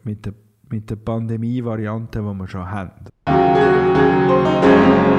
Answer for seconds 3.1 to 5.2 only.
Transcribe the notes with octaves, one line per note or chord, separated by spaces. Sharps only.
D#2 C#3 F#3 F4
G#4
F#4
D#2 C#3 F#3 G#4
C5
D#4
F#1 F#2 F3 G#3 C#4
C4
C#4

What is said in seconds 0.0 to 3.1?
mit der, mit der Pandemie-Variante, die wir schon haben.